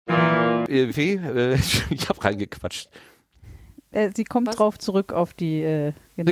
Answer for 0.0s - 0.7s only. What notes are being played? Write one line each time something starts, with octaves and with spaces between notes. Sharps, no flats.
A#2 E3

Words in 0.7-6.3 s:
Äh, Fee? Äh, ich habe reingequatscht. Äh, sie kommt Was? drauf zurück auf die, äh, genau.